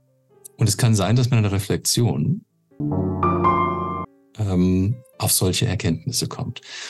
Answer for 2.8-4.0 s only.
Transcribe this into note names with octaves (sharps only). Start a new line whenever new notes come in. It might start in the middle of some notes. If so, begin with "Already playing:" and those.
Already playing: D3 A3
F#2
F3 D6
C6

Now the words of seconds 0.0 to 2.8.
Und es kann sein, dass man in der Reflexion